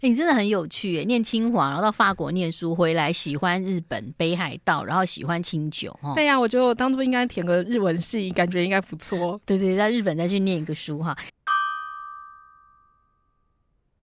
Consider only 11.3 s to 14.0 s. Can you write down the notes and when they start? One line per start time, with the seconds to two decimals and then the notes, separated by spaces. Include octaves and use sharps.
11.47 D6 D#6 G6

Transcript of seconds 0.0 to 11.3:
欸、你真的很有趣耶，念清华，然后到法国念书，回来喜欢日本北海道，然后喜欢清酒，对呀、啊，我觉得我当初应该填个日文系，感觉应该不错。对，对对，在日本再去念一个书哈。